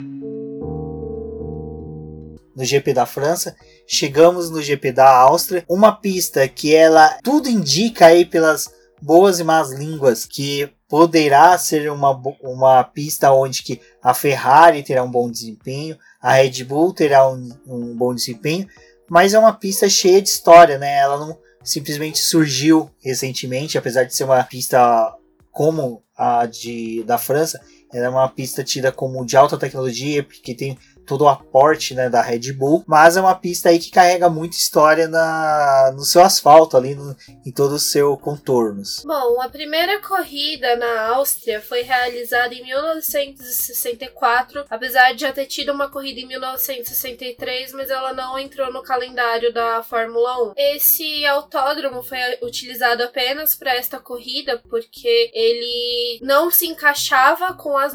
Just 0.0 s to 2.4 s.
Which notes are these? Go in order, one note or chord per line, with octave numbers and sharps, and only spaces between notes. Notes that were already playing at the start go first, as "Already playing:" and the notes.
Already playing: C#3
A3
D#2
A3
D#2
D#2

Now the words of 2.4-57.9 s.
no GP da França, chegamos no GP da Áustria, uma pista que ela tudo indica aí pelas boas e más línguas que poderá ser uma, uma pista onde que a Ferrari terá um bom desempenho, a Red Bull terá um, um bom desempenho, mas é uma pista cheia de história, né? Ela não simplesmente surgiu recentemente, apesar de ser uma pista como a de, da França, ela é uma pista tida como de alta tecnologia, porque tem todo o aporte né, da Red Bull, mas é uma pista aí que carrega muita história na, no seu asfalto ali, no, em todo o seu contornos. Bom, a primeira corrida na Áustria foi realizada em 1964, apesar de já ter tido uma corrida em 1963, mas ela não entrou no calendário da Fórmula 1. Esse autódromo foi utilizado apenas para esta corrida porque ele não se encaixava com as